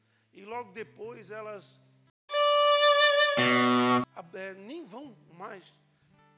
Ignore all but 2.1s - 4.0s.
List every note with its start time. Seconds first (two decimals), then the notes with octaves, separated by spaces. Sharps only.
2.31 D5
3.38 B2